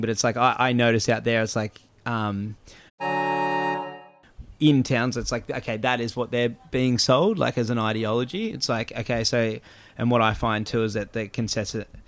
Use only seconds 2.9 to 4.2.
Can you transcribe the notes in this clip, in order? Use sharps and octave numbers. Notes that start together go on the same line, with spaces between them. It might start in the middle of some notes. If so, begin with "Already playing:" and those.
D3 F#3 G#5 A#5